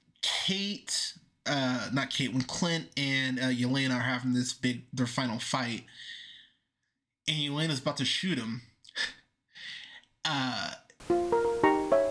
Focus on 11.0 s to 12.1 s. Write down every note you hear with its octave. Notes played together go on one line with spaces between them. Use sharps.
F4
A#4
A#4
D#4 G4 A#5 C#6
C#5 E5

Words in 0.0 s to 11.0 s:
Kate, uh, not Kate, when Clint and uh, Yelena are having this big, their final fight, and Yelena's about to shoot him, uh,